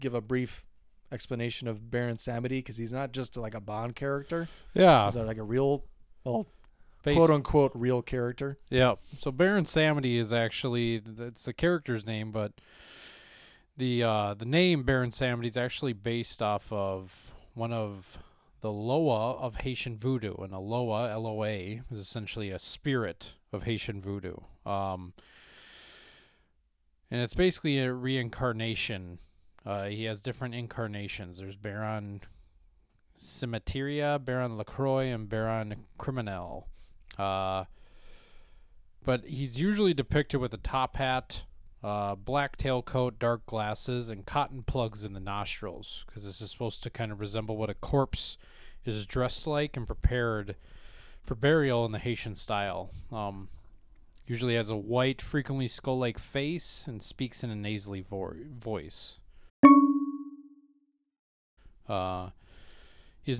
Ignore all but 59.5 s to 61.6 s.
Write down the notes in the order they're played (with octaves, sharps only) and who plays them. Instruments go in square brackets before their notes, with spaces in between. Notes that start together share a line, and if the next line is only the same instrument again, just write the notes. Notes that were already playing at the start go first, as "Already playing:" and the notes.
[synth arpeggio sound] C#4 D4 C#6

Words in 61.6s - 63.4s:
Uh, he's